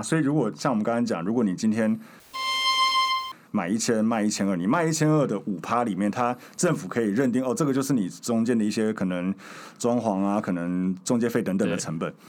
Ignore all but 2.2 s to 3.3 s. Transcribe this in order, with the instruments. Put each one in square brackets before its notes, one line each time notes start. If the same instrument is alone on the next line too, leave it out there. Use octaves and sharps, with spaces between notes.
[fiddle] C6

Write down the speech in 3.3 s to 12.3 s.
买一千卖一千二，你卖一千二的五趴里面，它政府可以认定哦，这个就是你中间的一些可能装潢啊，可能中介费等等的成本。